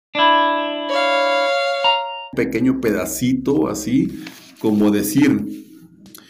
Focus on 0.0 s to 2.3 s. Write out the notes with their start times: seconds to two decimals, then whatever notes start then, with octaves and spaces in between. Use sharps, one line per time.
0.15 D4 E4
0.89 C#5 F5
1.84 A#5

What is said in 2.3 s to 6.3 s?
pequeño pedacito así, como decir